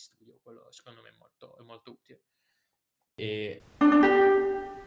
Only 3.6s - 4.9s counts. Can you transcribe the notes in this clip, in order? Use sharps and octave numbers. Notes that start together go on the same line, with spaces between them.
D4
D4
G4